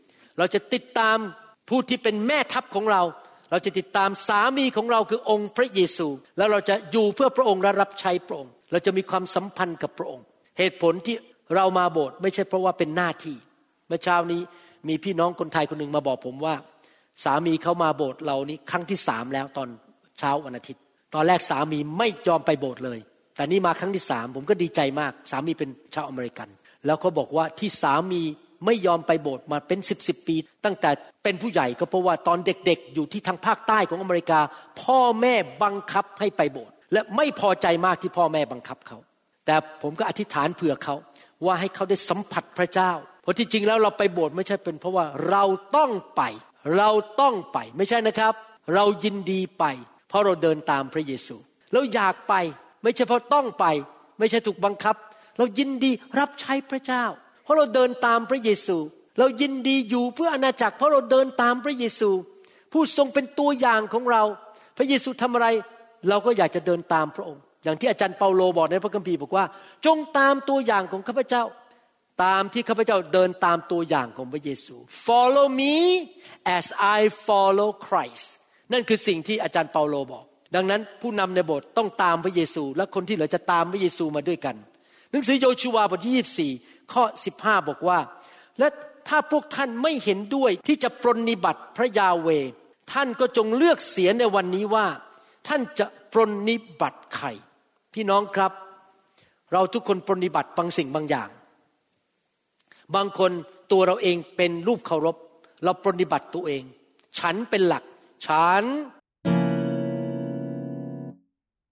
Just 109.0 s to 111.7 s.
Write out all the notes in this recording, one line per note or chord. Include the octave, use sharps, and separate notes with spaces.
C#3 F3 A#3 B3 C#4 E4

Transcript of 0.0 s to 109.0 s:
เราจะติดตามผู้ที่เป็นแม่ทัพของเราเราจะติดตามสามีของเราคือองค์พระเยซูแล้วเราจะอยู่เพื่อพระองค์และรับใช้พระองค์ เราจะมีความสัมพันธ์กับพระองค์เหตุผลที่เรามาโบสถ์ไม่ใช่เพราะว่าเป็นหน้าที่เมื่อเช้านี้มีพี่น้องคนไทยคนหนึ่งมาบอกผมว่าสามีเขามาโบสถ์เรานี้ครั้งที่สามแล้วตอนเช้าวันอาทิตย์ตอนแรกสามีไม่ยอมไปโบสถ์เลยแต่นี่มาครั้งที่สามผมก็ดีใจมาก สามีเป็นชาวอเมริกันแล้วเขาบอกว่าที่สามีไม่ยอมไปโบสถ์มาเป็นสิบสิบปี ตั้งแต่เป็นผู้ใหญ่ก็เพราะว่าตอนเด็กๆ อยู่ที่ทางภาคใต้ของอเมริกาพ่อแม่บังคับให้ไปโบสถ์และไม่พอใจมากที่พ่อแม่บังคับเขาแต่ผมก็อธิษฐานเผื่อเขาว่าให้เขาได้สัมผัสพระเจ้าเพราะที่จริงแล้วเราไปโบสถ์ไม่ใช่เป็นเพราะว่าเราต้องไปเราต้องไปไม่ใช่นะครับเรายินดีไปเพราะเราเดินตามพระเยซูเราอยากไปไม่ใช่เพราะต้องไปไม่ใช่ถูกบังคับเรายินดีรับใช้พระเจ้าเพราะเราเดินตามพระเยซูเรายินดีอยู่เพื่ออนาจักร เพราะเราเดินตามพระเยซูผู้ทรงเป็นตัวอย่างของเราพระเยซูทำอะไรเราก็อยากจะเดินตามพระองค์ อย่างที่อาจารย์เปาโลบอกในพระคัมภีร์บอกว่าจงตามตัวอย่างของข้าพเจ้าตามที่ข้าพเจ้าเดินตามตัวอย่างของพระเยซู follow me as I follow Christ นั่นคือสิ่งที่อาจารย์เปาโลบอก ดังนั้นผู้นำในโบสถ์ต้องตามพระเยซู และคนที่เหลือจะตามพระเยซูมาด้วยกัน หนังสือโยชูวาบทที่ 24 ข้อ 15 บอกว่า และถ้าพวกท่านไม่เห็นด้วยที่จะปรนนิบัติพระยาเวท่านก็จงเลือกเสียในวันนี้ว่าท่านจะปรนนิบัติใครพี่น้องครับเราทุกคนปรนนิบัติบางสิ่งบางอย่างบางคนตัวเราเองเป็นรูปเคารพเราปรนนิบัติตัวเองฉันเป็นหลักฉัน